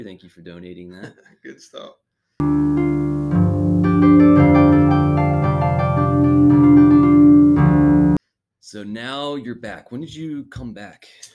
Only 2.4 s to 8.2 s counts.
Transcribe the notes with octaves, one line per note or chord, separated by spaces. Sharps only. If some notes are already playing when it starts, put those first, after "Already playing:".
Already playing: D2 D3 G3 D4 F4
F4
G2 F3
D4 G4
G4 C5
A4 D5
F2 D3 G3 C5 F5
D5 G5
A4 D5
D5 G5
F5 A5
F5
F2 C3 G3 D5 G5
F5 A5
D5 G5
D4 G4
D4
F2 D3 G3 D4
F4
D4 G4
D4
F4
D2 D3 F3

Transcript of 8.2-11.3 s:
So now you're back. When did you come back?